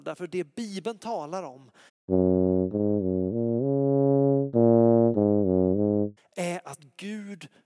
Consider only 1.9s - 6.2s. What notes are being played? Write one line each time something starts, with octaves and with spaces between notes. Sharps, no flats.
F#2
G#2
F#2
A#2
C#3
A#2
G#2
F#2
G#2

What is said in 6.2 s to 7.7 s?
är att Gud